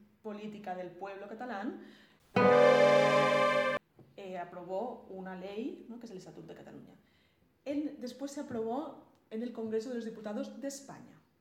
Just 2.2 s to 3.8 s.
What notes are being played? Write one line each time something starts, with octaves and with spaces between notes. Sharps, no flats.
D3 G#3 B3 C5 D5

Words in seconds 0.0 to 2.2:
política del pueblo catalán,